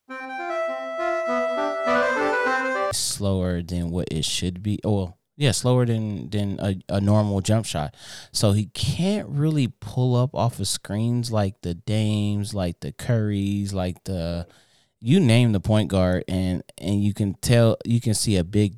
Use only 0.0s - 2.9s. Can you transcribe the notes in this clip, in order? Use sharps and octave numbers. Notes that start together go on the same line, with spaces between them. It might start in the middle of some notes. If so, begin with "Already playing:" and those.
C4 G5
G5
F4
E5
C4
F4
B3
D4 G4
B3 D5
B4
C5
D4 G4 A4
B4
C4 C5
C5
G4 D5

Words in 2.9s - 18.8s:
slower than what it should be. Oh, yeah, slower than than a, a normal jump shot. So he can't really pull up off of screens like the Dames, like the Curries, like the you name the point guard and and you can tell you can see a big